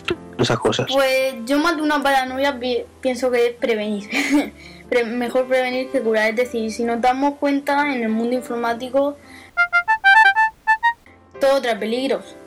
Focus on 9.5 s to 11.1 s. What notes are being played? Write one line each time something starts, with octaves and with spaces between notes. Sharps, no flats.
F5
F5
A5
G5
A5
G5
A5
A5
A#5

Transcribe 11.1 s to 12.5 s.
todo trae peligros.